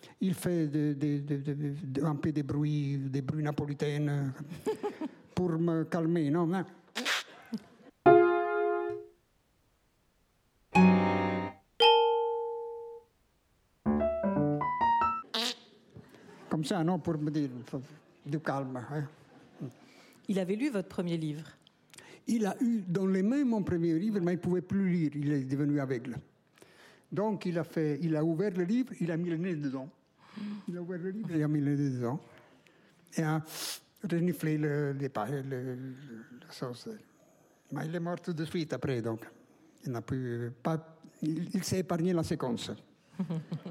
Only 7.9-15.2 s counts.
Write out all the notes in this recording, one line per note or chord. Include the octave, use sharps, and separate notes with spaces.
F4 G#4
G2 F#3 C4 D#4 G#5
A#4 G#5 A5
D2
E5
G3
D3
B5
A#5
E6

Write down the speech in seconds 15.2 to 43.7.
Comme ça, non, pour me dire du calme. Hein. Il avait lu votre premier livre? Il a eu dans les mains mon premier livre, mais il ne pouvait plus lire, il est devenu aveugle. Donc il a, fait, il a ouvert le livre, il a mis le nez dedans. Il a ouvert le livre, il a mis le nez dedans. Et a reniflé le, les pages, le, le, la sauce. Mais il est mort tout de suite après, donc il n'a plus pas il, s'est épargné la séquence.